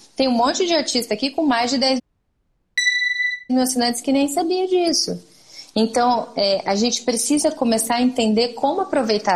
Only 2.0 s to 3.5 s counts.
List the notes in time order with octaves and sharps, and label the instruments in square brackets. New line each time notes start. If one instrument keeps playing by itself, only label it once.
[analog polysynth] B6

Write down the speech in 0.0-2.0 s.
Tem um monte de artista aqui com mais de 10